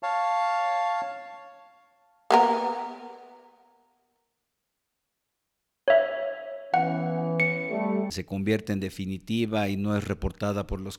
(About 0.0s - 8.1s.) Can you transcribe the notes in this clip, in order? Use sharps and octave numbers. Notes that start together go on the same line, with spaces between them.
C#5 F5 A5
A#3 B3 A#4
C#5 E5
E3 B3 C#4 F#5
C#7
G3 A3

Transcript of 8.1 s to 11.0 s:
se convierte en definitiva y no es reportada por los